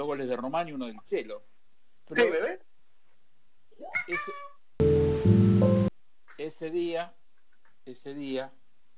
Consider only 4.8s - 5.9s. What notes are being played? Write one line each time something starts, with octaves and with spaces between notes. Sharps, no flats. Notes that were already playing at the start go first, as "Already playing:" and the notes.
Already playing: E1 E2 D3 A4
A1 G2 F3
C5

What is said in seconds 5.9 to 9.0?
ese día, ese día,